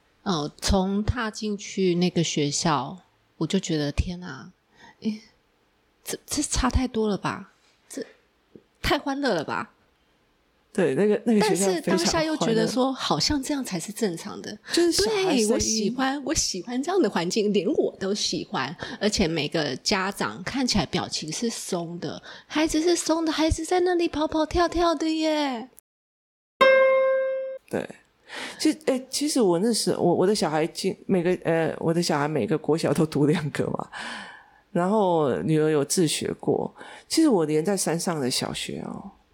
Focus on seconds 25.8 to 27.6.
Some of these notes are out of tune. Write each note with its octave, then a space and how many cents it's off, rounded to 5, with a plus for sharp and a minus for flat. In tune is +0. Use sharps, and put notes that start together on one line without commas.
C5 +20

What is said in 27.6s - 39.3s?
对，其实，诶，其实我那时我我的小孩进每个呃，我的小孩每个国小都读两个嘛，然后女儿有自学过。其实我连在山上的小学哦，